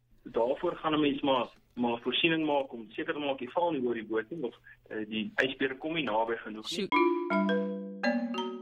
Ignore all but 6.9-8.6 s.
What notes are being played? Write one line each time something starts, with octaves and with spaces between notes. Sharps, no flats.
D4 E4 F4
G3 D4 E5
B4
A#3 B3 C#5 D5
F#4 A#5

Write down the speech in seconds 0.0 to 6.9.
daarvoor gaan 'n mens maar maar voorsiening maak om seker te maak jy val nie oor die boot nie of uh, die ysbere kom nie naby genoeg nie.